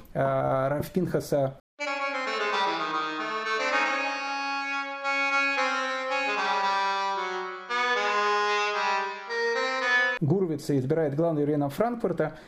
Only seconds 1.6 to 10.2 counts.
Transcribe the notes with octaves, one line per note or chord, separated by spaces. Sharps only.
D4
C#4
C#4
C4
A3
G#3
G3
E3
D#3
D#3
A3
A3
C4 D4
C#4 D#4
C#4
C#4
C#4
C4
C#4
G#3
G3
G3
F#3
B3
G#3
G3
A#3
C4
B3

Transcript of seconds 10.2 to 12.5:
Гурвица избирает главным раввином Франкфурта